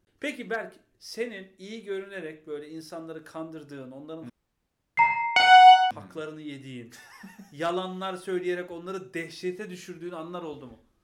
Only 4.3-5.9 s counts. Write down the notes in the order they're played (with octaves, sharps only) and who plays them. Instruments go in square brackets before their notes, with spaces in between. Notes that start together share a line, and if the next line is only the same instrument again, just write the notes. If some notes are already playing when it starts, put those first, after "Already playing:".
[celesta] A#5 C7
[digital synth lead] F#5